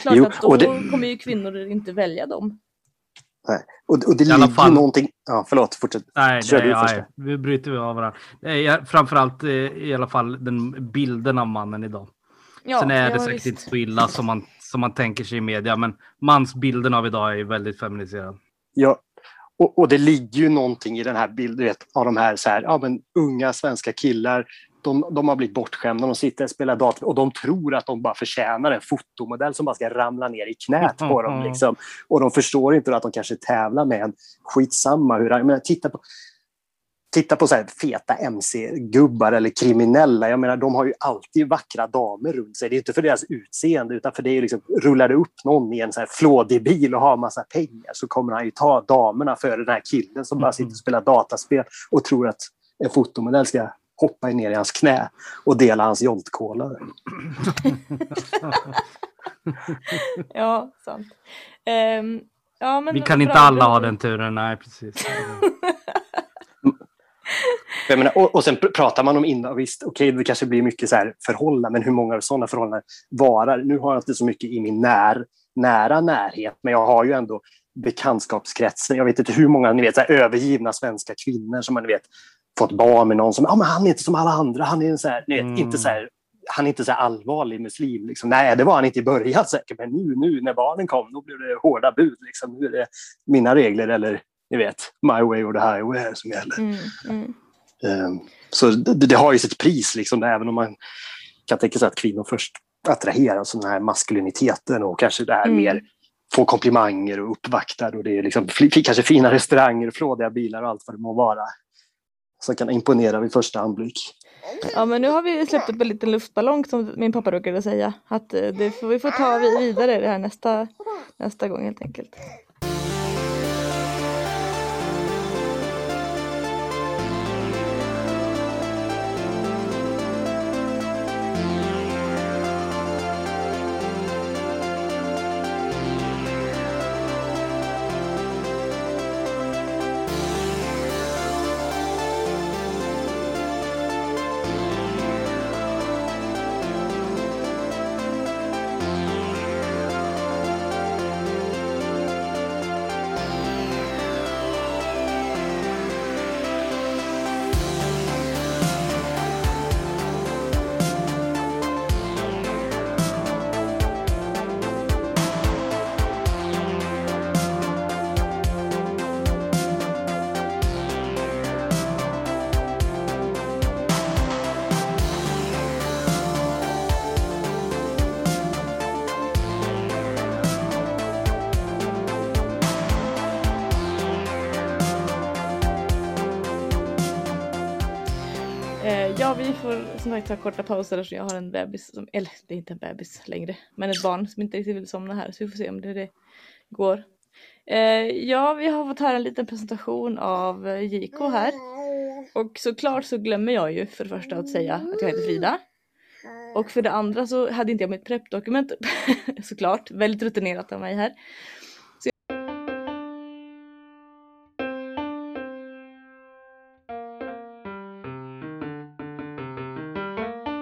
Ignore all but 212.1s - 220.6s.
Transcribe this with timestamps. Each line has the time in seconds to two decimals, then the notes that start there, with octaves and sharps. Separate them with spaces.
212.30 C4
212.48 D4
212.68 C4
212.87 D4
214.59 C4
214.97 D4
215.35 C4
216.89 A#3
217.21 C4
217.27 A#3
217.65 G3
218.04 C3
218.42 D#3
218.62 D3
218.99 D3
219.19 D3
219.38 C3
219.57 C3
219.76 D#3
219.95 G3
220.17 A3
220.22 A#3
220.46 D4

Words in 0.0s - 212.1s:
klart jo, att då det... kommer ju kvinnor inte välja dem. Nej. Och, och det ligger fall... någonting... Ja, förlåt, fortsätt. Nej, Kör nej, du först. Nej, vi bryter av varandra. Nej, framförallt eh, i alla fall den bilden av mannen idag. Ja, Sen är det säkert visst. inte så illa som man, som man tänker sig i media, men mansbilden av idag är väldigt feminiserad. Ja, och, och, det ligger ju någonting i den här bilden vet, av de här, så här ja, men unga svenska killar de, de har blivit bortskämda, de sitter och spelar dator och de tror att de bara förtjänar en fotomodell som bara ska ramla ner i knät på dem. Liksom. Och de förstår inte att de kanske tävlar med en. Skitsamma hur... Jag menar, titta på, titta på så här feta mc-gubbar eller kriminella. Jag menar, de har ju alltid vackra damer runt sig. Det är inte för deras utseende utan för det är liksom, rullar det upp någon i en så här flådig bil och har massa pengar så kommer han ju ta damerna före den här killen som bara sitter och spelar dataspel och tror att en fotomodell ska hoppa ner i hans knä och dela hans joltkola. ja, sant. Um, ja, men Vi kan inte alla ha den turen, nej precis. Menar, och, och sen pratar man om innan, visst, okej, okay, det kanske blir mycket så här förhållanden, men hur många av sådana förhållanden varar? Nu har jag inte så mycket i min när, nära närhet, men jag har ju ändå bekantskapskretsen. Jag vet inte hur många ni vet, så här, övergivna svenska kvinnor som man vet fått barn med någon som ja, men han är inte som alla andra. Han är, så här, vet, mm. inte så här, han är inte så allvarlig muslim. Liksom. Nej, det var han inte i början säkert, men nu, nu när barnen kom, då blev det hårda bud. Liksom. Nu är det mina regler eller ni vet, my way or the highway som gäller. Mm, mm. Um, så det, det, har ju sitt pris, liksom, även om man kan tänka sig att kvinnor först attraheras av den här maskuliniteten och kanske det här mm. mer få komplimanger och uppvaktad och det är liksom, kanske fina restauranger, flådiga bilar och allt vad det må vara som kan imponera vid första anblick. Ja men nu har vi släppt upp en liten luftballong som min pappa brukade säga. Att eh, det får, vi får ta vidare det här nästa, nästa gång helt enkelt. Som sagt ta korta pauser eftersom jag har en bebis, som, eller det är inte en bebis längre, men ett barn som inte riktigt vill somna här så vi får se om det, det går. Eh, ja, vi har fått höra en liten presentation av eh, JK här. Och såklart så glömmer jag ju för det första att säga att jag heter Frida. Och för det andra så hade inte jag mitt preppdokument såklart, väldigt rutinerat av mig här. Så